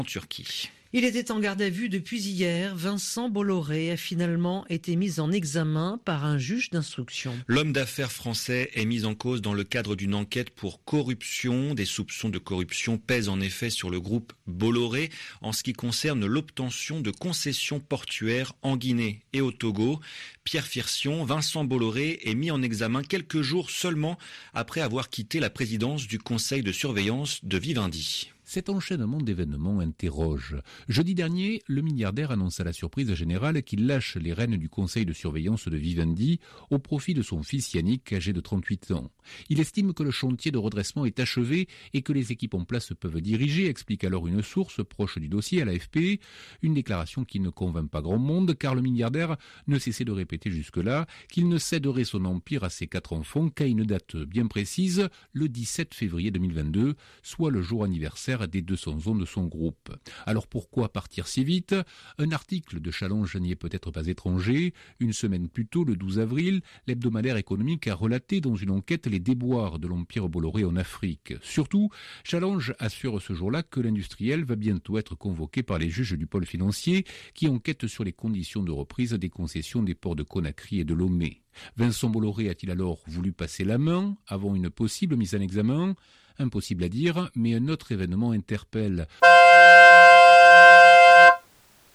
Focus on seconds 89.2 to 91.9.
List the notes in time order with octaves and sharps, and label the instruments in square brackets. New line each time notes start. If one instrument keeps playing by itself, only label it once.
[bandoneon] C5 F5 C6 G6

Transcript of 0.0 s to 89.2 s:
Turquie. Il était en garde à vue depuis hier. Vincent Bolloré a finalement été mis en examen par un juge d'instruction. L'homme d'affaires français est mis en cause dans le cadre d'une enquête pour corruption. Des soupçons de corruption pèsent en effet sur le groupe Bolloré en ce qui concerne l'obtention de concessions portuaires en Guinée et au Togo. Pierre Firsion, Vincent Bolloré est mis en examen quelques jours seulement après avoir quitté la présidence du conseil de surveillance de Vivendi. Cet enchaînement d'événements interroge. Jeudi dernier, le milliardaire annonce à la surprise générale qu'il lâche les rênes du conseil de surveillance de Vivendi au profit de son fils Yannick, âgé de 38 ans. Il estime que le chantier de redressement est achevé et que les équipes en place peuvent diriger, explique alors une source proche du dossier à l'AFP. Une déclaration qui ne convainc pas grand monde car le milliardaire ne cessait de répéter jusque-là qu'il ne céderait son empire à ses quatre enfants qu'à une date bien précise, le 17 février 2022, soit le jour anniversaire des 200 ans de son groupe. Alors pourquoi partir si vite? Un article de Challenge n'y est peut-être pas étranger. Une semaine plus tôt, le 12 avril, l'hebdomadaire économique a relaté dans une enquête les déboires de l'Empire Bolloré en Afrique. Surtout, Challenge assure ce jour-là que l'industriel va bientôt être convoqué par les juges du pôle financier qui enquêtent sur les conditions de reprise des concessions des ports de Conakry et de Lomé. Vincent Bolloré a-t-il alors voulu passer la main avant une possible mise en examen? Impossible à dire, mais un autre événement interpelle.